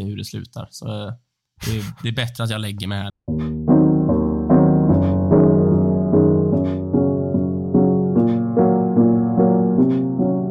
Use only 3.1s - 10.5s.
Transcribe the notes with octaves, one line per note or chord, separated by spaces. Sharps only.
D#2
D#3 F#3 C4 D#4
D#2
D#3 F#3 C4 D#4
F#1
F#2 D#3 G#3
F#1
F#2 D#3 G#3
F#2
C#3 F#3 C#4
F#2
C#3 F#3 C#4
A#2
F#3 A#3
A#2
F#3 A#3
C3
F#3 C#4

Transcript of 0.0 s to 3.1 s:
hur det slutar. Så eh, det, det är bättre att jag lägger mig här.